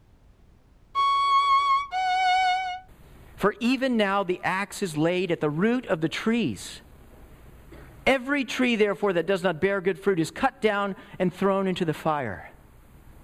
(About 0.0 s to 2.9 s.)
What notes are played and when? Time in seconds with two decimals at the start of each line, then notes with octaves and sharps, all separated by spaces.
0.97 C#6
1.93 F#5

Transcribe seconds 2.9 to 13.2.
For even now the axe is laid at the root of the trees. Every tree, therefore, that does not bear good fruit is cut down and thrown into the fire.